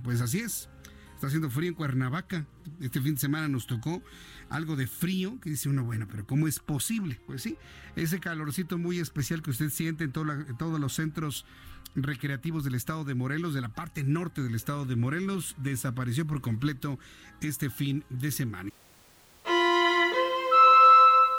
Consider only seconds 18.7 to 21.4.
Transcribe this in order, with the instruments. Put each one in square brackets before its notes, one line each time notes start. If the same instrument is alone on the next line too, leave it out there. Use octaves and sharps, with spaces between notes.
[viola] F4 B5
C5
[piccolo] E6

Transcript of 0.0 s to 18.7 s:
Pues así es. Está haciendo frío en Cuernavaca. Este fin de semana nos tocó algo de frío, que dice uno, bueno, pero ¿cómo es posible? Pues sí, ese calorcito muy especial que usted siente en, todos los centros recreativos del estado de Morelos, de la parte norte del estado de Morelos, desapareció por completo este fin de semana.